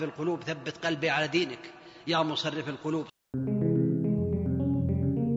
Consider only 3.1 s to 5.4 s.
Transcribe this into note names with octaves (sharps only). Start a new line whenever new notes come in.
C3
G#3
E3
C3
C3
G#3
F2
G3
C3
C#4
F2
G3
C#3
A#3